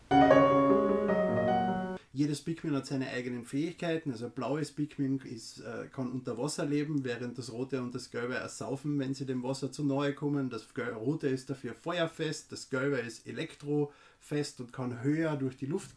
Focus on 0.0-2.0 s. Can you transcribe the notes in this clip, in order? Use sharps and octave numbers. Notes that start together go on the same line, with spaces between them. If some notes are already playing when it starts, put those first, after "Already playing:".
C#3 F#5
D#5
C#3 C#5
C#3
G#3
G#3
F#3 D#5
A#2
D#5
F#3 F#5
F#3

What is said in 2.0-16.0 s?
Jedes Pikmin hat seine eigenen Fähigkeiten, also ein blaues Pikmin ist, äh, kann unter Wasser leben, während das rote und das gelbe ersaufen, wenn sie dem Wasser zu nahe kommen. Das rote ist dafür feuerfest, das gelbe ist elektrofest und kann höher durch die Luft